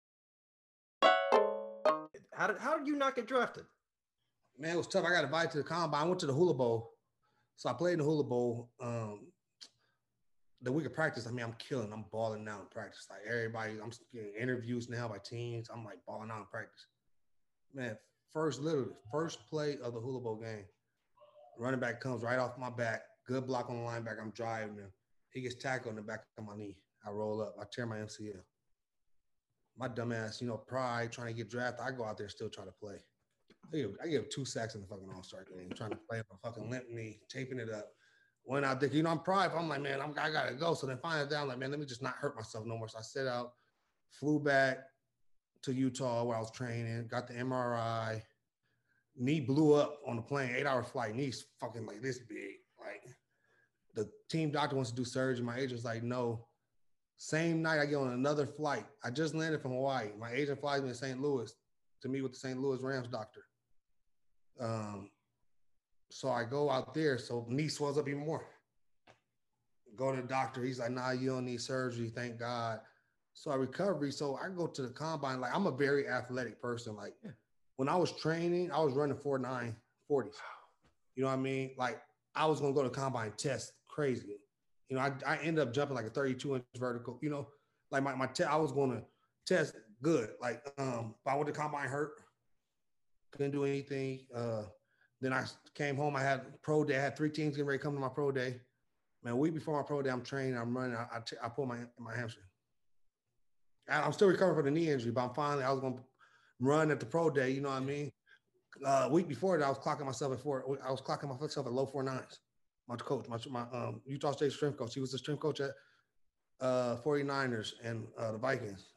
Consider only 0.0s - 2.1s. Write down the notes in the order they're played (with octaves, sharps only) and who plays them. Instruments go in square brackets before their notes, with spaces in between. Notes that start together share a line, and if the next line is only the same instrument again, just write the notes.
[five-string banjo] C#5 E5 F#5
[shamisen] G#3 A4 C5
D#3 C5 D#5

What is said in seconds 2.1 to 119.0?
How did how did you not get drafted? Man, it was tough. I got invited to the combine. I went to the Hula Bowl, so I played in the Hula Bowl. Um, the week of practice, I mean, I'm killing. I'm balling out in practice. Like everybody, I'm getting interviews now by teams. I'm like balling out in practice. Man, first literally first play of the Hula Bowl game, running back comes right off my back. Good block on the linebacker. I'm driving him. He gets tackled in the back of my knee. I roll up. I tear my MCL. My dumbass, you know, pride trying to get drafted. I go out there still trying to play. I give, I two sacks in the fucking All Star game, trying to play a fucking limp knee, taping it up. Went out there, you know, I'm pride. I'm like, man, I'm, I gotta go. So then finally down, like, man, let me just not hurt myself no more. So I set out, flew back to Utah where I was training, got the MRI. Knee blew up on the plane, eight hour flight. Knee's fucking like this big. Like the team doctor wants to do surgery. My agent's like, no. Same night I get on another flight. I just landed from Hawaii. My agent flies me to St. Louis to meet with the St. Louis Rams doctor. Um, so I go out there, so knee swells up even more. Go to the doctor. He's like, nah, you don't need surgery. Thank God. So I recovery. So I go to the combine. Like I'm a very athletic person. Like yeah. when I was training, I was running four nine 40s. You know what I mean? Like I was gonna go to combine test crazy. You know, I, I ended up jumping like a 32 inch vertical. You know, like my my te- I was gonna test good. Like um, I went to combine hurt, couldn't do anything. Uh, then I came home. I had pro day. I had three teams getting ready to come to my pro day. Man, a week before my pro day, I'm training. I'm running. I, I, t- I pull my my hamstring. I'm still recovering from the knee injury, but I'm finally. I was going to run at the pro day. You know what I mean? Uh, week before that, I was clocking myself at four. I was clocking myself at low four nines. My coach, my, my um, Utah State strength coach, he was the strength coach at uh, 49ers and uh, the Vikings.